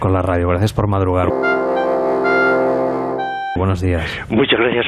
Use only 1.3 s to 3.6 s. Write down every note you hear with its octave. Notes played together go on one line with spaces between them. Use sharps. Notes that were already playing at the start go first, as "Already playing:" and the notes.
Already playing: C2 C3 F3
F5
G5
F5
G5